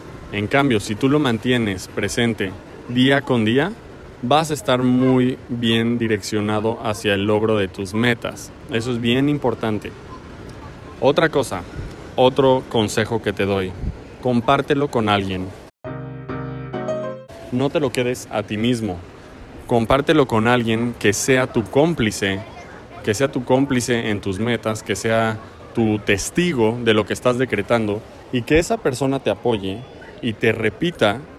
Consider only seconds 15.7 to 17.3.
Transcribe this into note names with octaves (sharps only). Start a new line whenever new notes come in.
C2 C3 D#3 D#5
C2 C3 D#3
C3 F#3 A3 D#4 F#5
D#5
C5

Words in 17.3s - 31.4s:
No te lo quedes a ti mismo. Compártelo con alguien que sea tu cómplice, que sea tu cómplice en tus metas, que sea tu testigo de lo que estás decretando y que esa persona te apoye y te repita